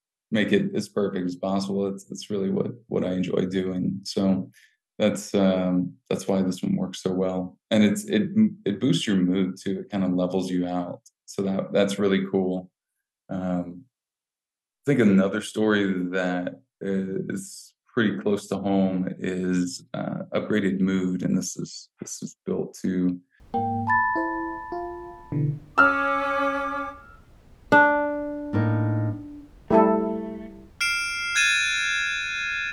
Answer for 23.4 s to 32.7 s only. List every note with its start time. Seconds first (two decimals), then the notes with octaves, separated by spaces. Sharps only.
23.54 G#2 A#3 G5
23.87 A5 B5 A6
24.16 E4 C5
24.72 F4
25.32 B2 D3 E3
25.78 C#4 D6 E6 F6
27.72 D4
28.53 A2 A#3 D#4
29.71 G3 A3 E4 A4
30.81 F6 C7 D7 E7
31.35 F#6 G#6 A6 D#7 E7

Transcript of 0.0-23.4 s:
make it as perfect as possible. It's that's really what what I enjoy doing. So that's um, that's why this one works so well, and it's it it boosts your mood too. It kind of levels you out. So that that's really cool. Um, I think another story that is pretty close to home is uh, upgraded mood, and this is this is built to